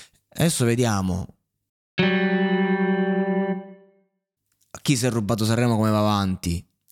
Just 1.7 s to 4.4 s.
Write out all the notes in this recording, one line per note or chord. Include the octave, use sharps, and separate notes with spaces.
F#3 G3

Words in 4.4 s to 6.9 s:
chi si è rubato Sanremo come va avanti.